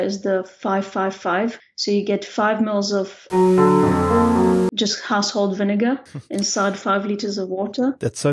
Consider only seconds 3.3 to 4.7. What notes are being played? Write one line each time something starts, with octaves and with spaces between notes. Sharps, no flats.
F#3
D3
F2
A#3
F#3